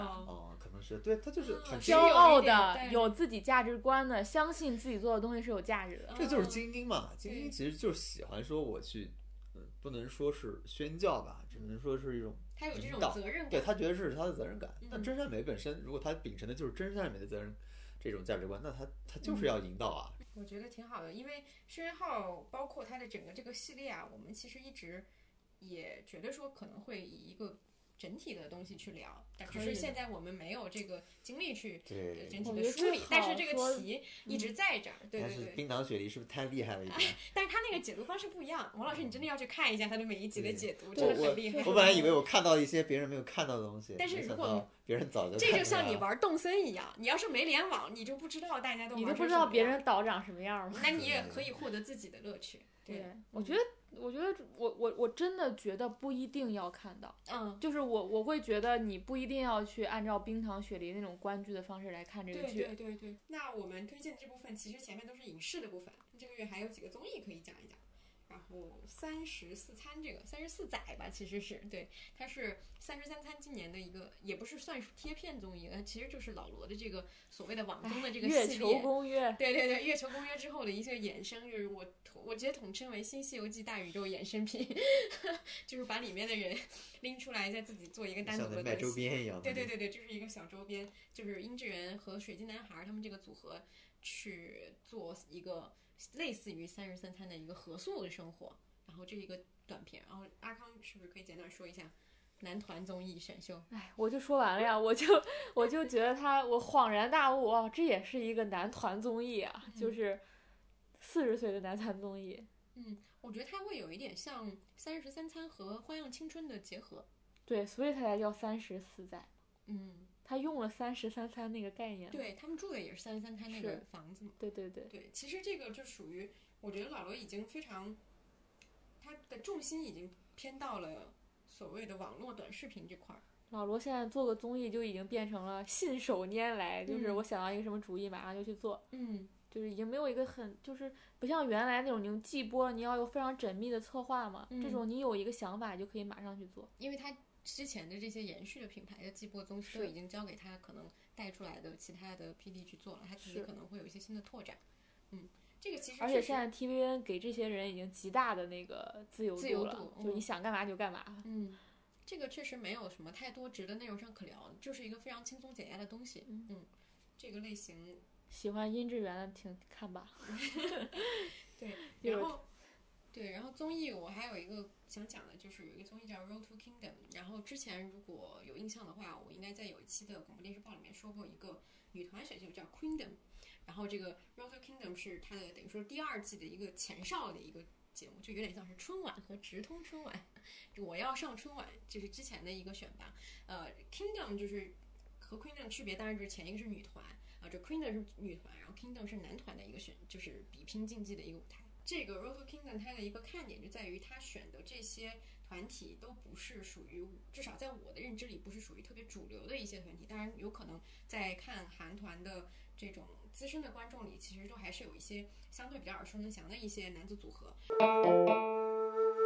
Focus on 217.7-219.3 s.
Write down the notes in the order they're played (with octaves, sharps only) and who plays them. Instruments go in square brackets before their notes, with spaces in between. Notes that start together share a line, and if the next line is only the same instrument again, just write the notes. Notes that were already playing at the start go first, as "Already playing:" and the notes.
Already playing: [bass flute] A4
[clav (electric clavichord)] A3
F3
A3
[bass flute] A4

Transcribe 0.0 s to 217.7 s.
哦哦，可能是对他就是哦很骄傲的，有自己价值观的，相信自己做的东西是有价值的。这就是哦精英嘛，精英其实就是喜欢说我去，嗯，不能说是宣教吧，只能说是一种他有这种责任感，对他觉得是他的责任感。那嗯真善美本身，如果他秉承的就是真善美的责任这种价值观，那他他就是要引导啊。我觉得挺好的，因为申元浩包括他的整个这个系列啊，我们其实一直也觉得说可能会以一个整体的东西去聊，但是现在我们没有这个精力去整体的梳理但是这个题一直在这儿，对但是对对。冰糖雪梨是不是太厉害了一点？但是他那个解读方式不一样，王老师，你真的要去看一下他的每一集的解读，真的很厉害。我本来以为我看到一些别人没有看到的东西，但是如果别人早就这就像你玩动森一样，你要是没联网，你就不知道大家都你玩都不知道别人岛长什么样吗？那你也可以获得自己的乐趣。对，我觉得，我觉得我我我真的觉得不一定要看到，嗯，就是我我会觉得你不一定要去按照冰糖雪梨那种观剧的方式来看这个剧。对对对。那我们推荐的这部分，其实前面都是影视的部分，这个月还有几个综艺可以讲一讲。然后三十四餐这个三十四载吧，其实是对，它是三十三餐今年的一个，也不是算是贴片综艺，它其实就是老罗的这个所谓的网综的这个月球系列。公约，对对对，月球公约之后的一些衍生，就是我我直接统称为《新西游记》大宇宙衍生品，就是把里面的人拎出来，再自己做一个单独像在卖周。边一样。对对对对，就是一个小周边，就是殷志源和水晶男孩他们这个组合去做一个类似于三十三餐的一个合宿的生活，然后这是一个短片，然后阿康是不是可以简短说一下男团综艺选秀？哎，我就说完了呀，我就我就觉得他，我恍然大悟啊，这也是一个男团综艺啊，就是四十岁的男团综艺。嗯，我觉得他会有一点像《三十三餐》和《花样青春》的结合。对，所以他才叫三十四载，嗯，他用了三十三餐那个概念。对他们住的也是三十三餐那个房子嘛。对对对，对，其实这个就属于，我觉得老罗已经非常，他的重心已经偏到了所谓的网络短视频这块儿。老罗现在做个综艺就已经变成了信手拈来，就是嗯我想到一个什么主意，马上就去做，嗯，就是已经没有一个很，就是不像原来那种你用季播，你要有非常缜密的策划嘛，嗯这种你有一个想法就可以马上去做。因为他之前的这些延续的品牌的季播东西都已经交给他可能带出来的其他的 PD 去做了，他自己可能会有一些新的拓展。嗯，这个其实而且现在 TVN 给这些人已经极大的那个自由自由了，度嗯就你想干嘛就干嘛。嗯，这个确实没有什么太多值得内容上可聊，就是一个非常轻松减压的东西。嗯，这个类型喜欢音质源的请看吧。对， 然后 对，然后综艺我还有一个想讲的，就是有一个综艺叫《Road to Kingdom》，然后之前如果有印象的话，我应该在有一期的广播电视报里面说过一个女团选秀叫 Queendom，然后这个《Road to Kingdom》是它的等于说第二季的一个前哨的一个。节目就有点像是春晚和直通春晚，我要上春晚，就是之前的一个选拔。呃，Kingdom 就是 和 Queendom 区别，当然就是前一个是女团 啊，这 Queendom 是女团，然后 Kingdom 是男团的一个选，就是比拼竞技的一个舞台。这个 Road to Kingdom 它的一个看点就在于它选的这些团体都不是属于，至少在我的认知里不是属于特别主流的一些团体。当然，有可能在看韩团的这种资深的观众里，其实都还是有一些相对比较耳熟能详的一些男子组合。